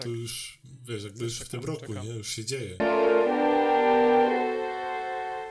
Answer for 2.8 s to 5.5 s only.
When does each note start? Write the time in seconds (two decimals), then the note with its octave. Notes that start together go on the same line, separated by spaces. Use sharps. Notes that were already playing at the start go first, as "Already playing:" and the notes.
Already playing: A3 C#4 F4 A#4 D5
3.29 B3 D4 G4 A#4
4.32 F#4 A4 C5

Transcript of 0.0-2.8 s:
to już, wiesz, jakby już w tym roku, czekam. nie? Już się dzieje.